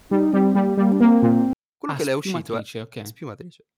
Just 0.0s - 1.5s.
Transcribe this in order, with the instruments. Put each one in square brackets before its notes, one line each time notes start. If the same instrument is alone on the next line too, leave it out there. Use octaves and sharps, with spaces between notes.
[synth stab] G3 [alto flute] D#4
[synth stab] G3 [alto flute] C4
[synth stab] G3 [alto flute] A#3
[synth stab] G3 [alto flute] A#3
[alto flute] D4
[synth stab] A#3 [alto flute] C4
[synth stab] A#2